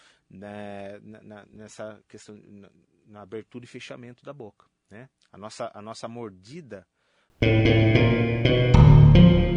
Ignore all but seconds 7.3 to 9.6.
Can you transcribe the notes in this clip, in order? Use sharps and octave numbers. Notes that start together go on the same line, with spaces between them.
A2
A2
A#2
B2
D1
F3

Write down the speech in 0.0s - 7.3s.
né, na- nessa questão, na, na abertura e fechamento da boca. Né? A, nossa, a nossa mordida